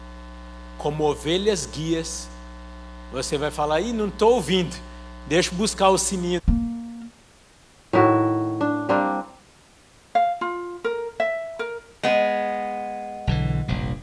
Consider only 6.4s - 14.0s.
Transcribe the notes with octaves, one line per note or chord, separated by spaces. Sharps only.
A#3
A2 D#3 E4 F#4
D4
G3 A#3 C4 D4
F5
F4
A#4
E5
A#4
G#3 B3
B1 D3 E3
F1 A#1 G2